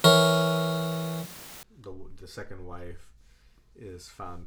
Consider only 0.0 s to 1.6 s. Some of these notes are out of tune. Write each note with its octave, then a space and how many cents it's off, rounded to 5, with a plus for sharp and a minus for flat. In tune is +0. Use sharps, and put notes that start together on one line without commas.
E3 +0 A#4 +0 C#5 +0